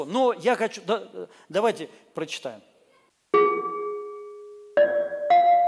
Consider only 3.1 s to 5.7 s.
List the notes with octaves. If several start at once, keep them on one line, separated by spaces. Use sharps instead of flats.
G#4
D5
F5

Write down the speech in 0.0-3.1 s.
Но я хочу, да, давайте прочитаем.